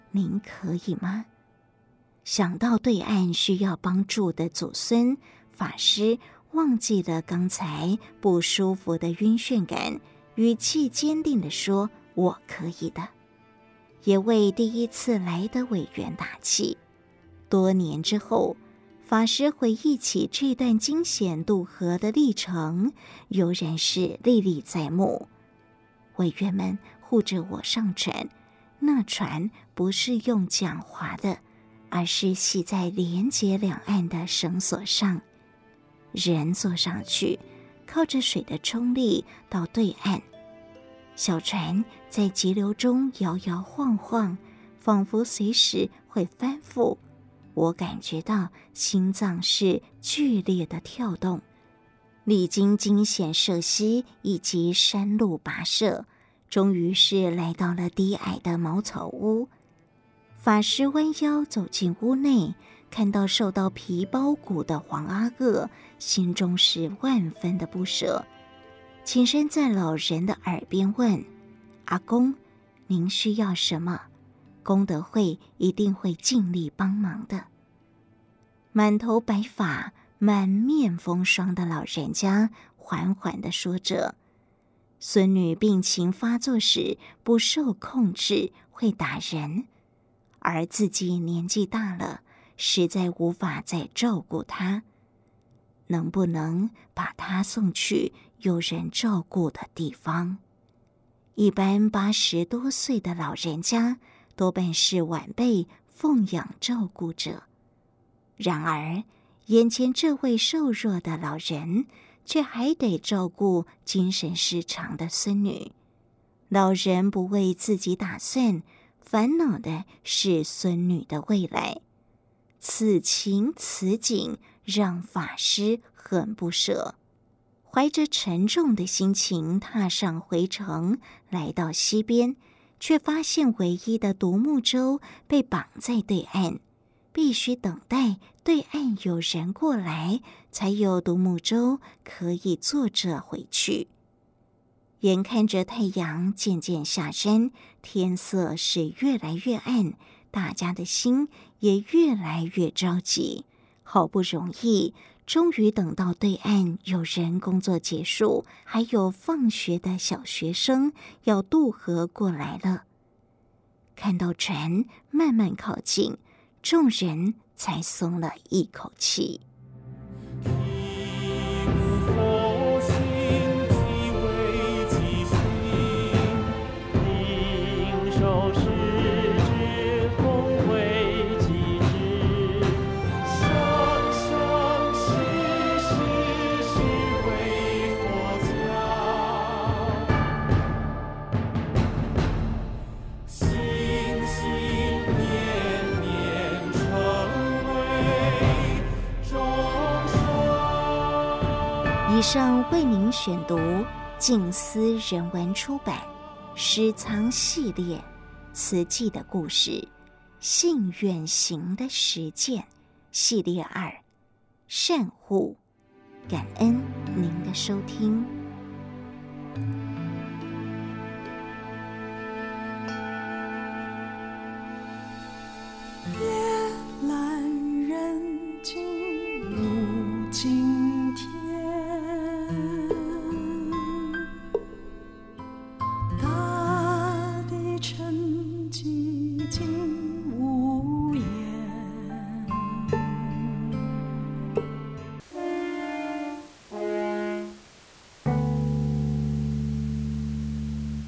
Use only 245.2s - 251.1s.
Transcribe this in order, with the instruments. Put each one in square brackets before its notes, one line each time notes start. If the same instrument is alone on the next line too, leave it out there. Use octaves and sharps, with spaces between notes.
[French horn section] D4 D#4 F4
G#3 F4
[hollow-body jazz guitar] D2 B3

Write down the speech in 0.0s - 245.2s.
您可以吗？想到对岸需要帮助的祖孙，法师。忘记了刚才不舒服的晕眩感，语气坚定地说：“我可以的。”也为第一次来的委员打气。多年之后，法师回忆起这段惊险渡河的历程，悠然是历历在目。委员们护着我上船，那船不是用桨划的，而是系在连接两岸的绳索上。人坐上去，靠着水的冲力到对岸。小船在急流中摇摇晃晃，仿佛随时会翻覆。我感觉到心脏是剧烈的跳动。历经惊险涉溪以及山路跋涉，终于是来到了低矮的茅草屋。法师弯腰走进屋内。看到瘦到皮包骨的黄阿哥，心中是万分的不舍，起身在老人的耳边问：“阿公，您需要什么？功德会一定会尽力帮忙的。”满头白发、满面风霜的老人家缓缓的说着：“孙女病情发作时不受控制，会打人，而自己年纪大了。”实在无法再照顾她，能不能把她送去有人照顾的地方？一般八十多岁的老人家多半是晚辈奉养照顾者，然而眼前这位瘦弱的老人却还得照顾精神失常的孙女。老人不为自己打算，烦恼的是孙女的未来。此情此景让法师很不舍，怀着沉重的心情踏上回程，来到溪边，却发现唯一的独木舟被绑在对岸，必须等待对岸有人过来，才有独木舟可以坐着回去。眼看着太阳渐渐下山，天色是越来越暗。大家的心也越来越着急，好不容易，终于等到对岸有人工作结束，还有放学的小学生要渡河过来了。看到船慢慢靠近，众人才松了一口气。keep 静思人文出版《诗藏系列词记的故事：信远行的实践系列二》，善护，感恩您的收听。